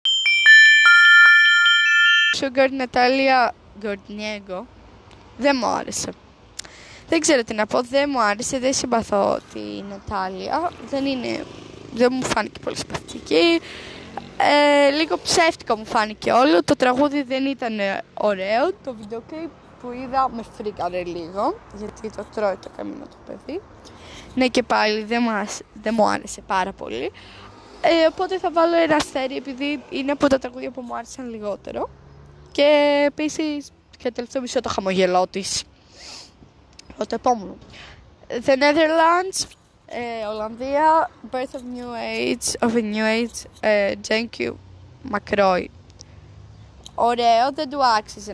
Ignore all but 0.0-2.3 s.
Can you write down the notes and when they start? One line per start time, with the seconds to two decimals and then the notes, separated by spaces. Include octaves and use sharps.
0.05 G7
0.26 D7
0.46 A6
0.66 G7
0.86 F6
1.05 G7
1.26 F6
1.46 G7
1.66 G7
1.86 E7
2.06 F7